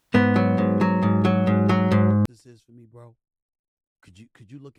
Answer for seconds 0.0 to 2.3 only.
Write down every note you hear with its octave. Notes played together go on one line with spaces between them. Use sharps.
G#2 B3
F#3
G#2
F#3
G#2
F#3
G#2
F#3
G#2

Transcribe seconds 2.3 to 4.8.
this is for me, bro? Could you could you look